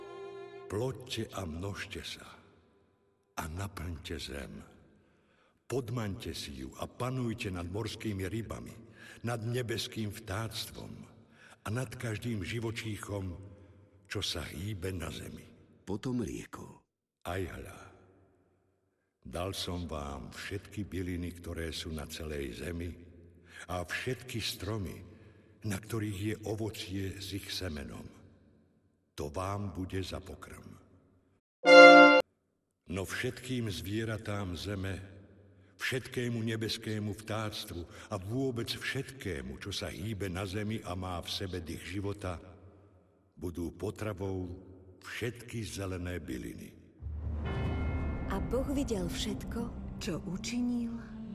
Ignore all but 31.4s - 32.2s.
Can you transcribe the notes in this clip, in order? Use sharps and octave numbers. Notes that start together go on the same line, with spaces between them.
F3 D4 C5 F5